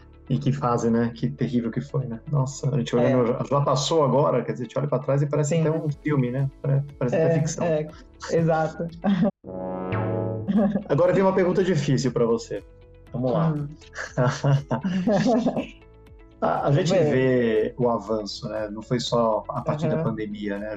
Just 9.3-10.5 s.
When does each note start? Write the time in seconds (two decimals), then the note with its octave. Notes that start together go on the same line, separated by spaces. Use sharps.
9.46 C2 F#2
9.92 A2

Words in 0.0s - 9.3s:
E que fase, né? Que terrível que foi, né? Nossa, a gente olhando, é. já passou agora, quer dizer, a gente olha para trás e parece Sim. até um filme, né? Parece é, até ficção. É, exato.